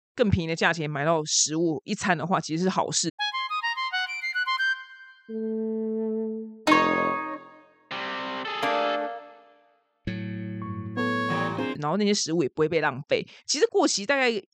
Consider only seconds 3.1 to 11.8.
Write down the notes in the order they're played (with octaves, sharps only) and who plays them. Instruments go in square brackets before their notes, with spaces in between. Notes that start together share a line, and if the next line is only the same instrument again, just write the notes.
[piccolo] G#5
C6
D#6
A#5
C6
F#5
D7
C7
F#6
C6
G6
[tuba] A3
[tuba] F1 [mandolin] D#4 C#5
[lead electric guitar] C3 G3
G#4 A4
[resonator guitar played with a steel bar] A3 D4 [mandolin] A#3
[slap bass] A2 F#3
[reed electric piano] G2 C#6
[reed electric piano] B3 A4 [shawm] C#5
[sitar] A#2 E3 G3
[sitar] A#3 F4 C5 [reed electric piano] C4 D4 G#4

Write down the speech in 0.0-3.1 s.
更便宜的价钱买到食物一餐的话，其实是好事。